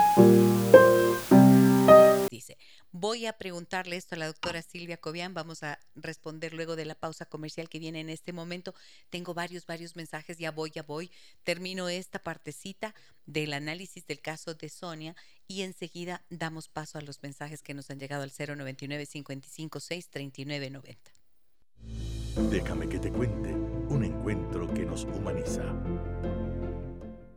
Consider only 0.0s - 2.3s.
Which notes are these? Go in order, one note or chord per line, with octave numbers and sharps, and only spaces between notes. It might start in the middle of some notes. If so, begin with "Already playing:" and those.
Already playing: G#5
A#2 G3
C5
C3 G3
D#5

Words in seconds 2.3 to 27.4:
dice? Voy a preguntarle esto a la doctora Silvia Cobian. Vamos a responder luego de la pausa comercial que viene en este momento. Tengo varios, varios mensajes. Ya voy, ya voy. Termino esta partecita del análisis del caso de Sonia y enseguida damos paso a los mensajes que nos han llegado al 099 556 3990. Déjame que te cuente un encuentro que nos humaniza.